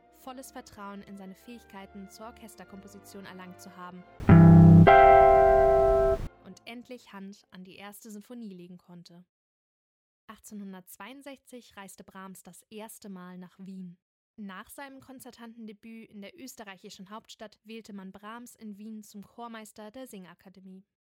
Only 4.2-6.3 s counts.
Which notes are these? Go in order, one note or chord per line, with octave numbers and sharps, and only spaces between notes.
G2 E3
G4 C5 E5 F5 G5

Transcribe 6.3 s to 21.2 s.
und endlich Hand an die erste Sinfonie legen konnte. 1862 reiste Brahms das erste Mal nach Wien. Nach seinem Konzertantendebüt in der österreichischen Hauptstadt wählte man Brahms in Wien zum Chormeister der Singakademie.